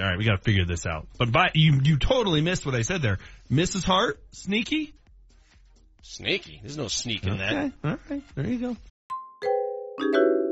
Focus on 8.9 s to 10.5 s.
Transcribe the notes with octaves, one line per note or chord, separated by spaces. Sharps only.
C6
G#4 B4 C5 G5
C#4 D#4 G4 G#4
E4 F#4 G4 B4 C#5 E5